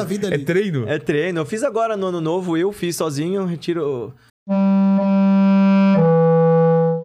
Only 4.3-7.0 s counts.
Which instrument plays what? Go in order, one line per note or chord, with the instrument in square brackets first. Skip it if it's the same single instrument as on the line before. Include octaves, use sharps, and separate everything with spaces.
[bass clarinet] G3
G3
E3